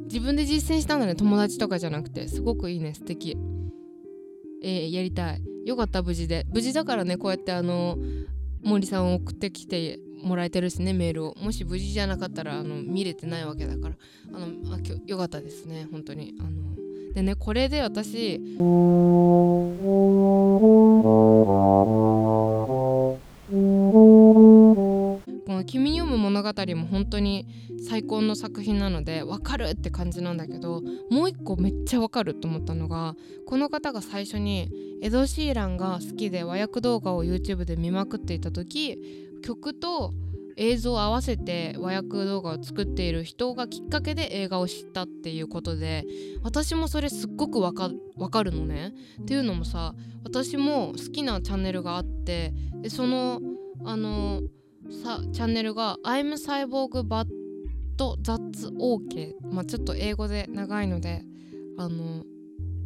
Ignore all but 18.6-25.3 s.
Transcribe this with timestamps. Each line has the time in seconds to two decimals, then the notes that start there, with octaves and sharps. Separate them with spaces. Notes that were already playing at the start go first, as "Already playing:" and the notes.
Already playing: F3
19.77 G3
20.60 A3
21.02 A2
21.44 G2
21.85 A2
22.68 C3
23.51 G3
23.92 A3
24.34 A3
24.75 G3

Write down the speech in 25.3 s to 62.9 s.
この「君に読む物語」も本当に最高の作品なのでわかるって感じなんだけどもう一個めっちゃわかると思ったのが この方が最初にエド・シーランが好きで和訳動画を YouTube で見まくっていた時 曲と映像を合わせて和訳動画を作っている人がきっかけで映画を知ったっていうことで私もそれすっごくわかかるのね。っていうのもさ私も好きなチャンネルがあってでそのあの さチャンネルが「I'm Cyborg But That's OK」まあちょっと英語で長いので あの